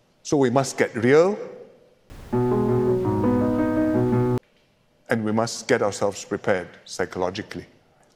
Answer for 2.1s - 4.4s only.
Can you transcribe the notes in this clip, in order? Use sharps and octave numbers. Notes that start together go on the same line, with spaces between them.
B2
G#3
B2
F#3
G#2
B3
D#4
D#4
D#4
B2
B2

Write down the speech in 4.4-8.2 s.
and we must get ourselves prepared psychologically.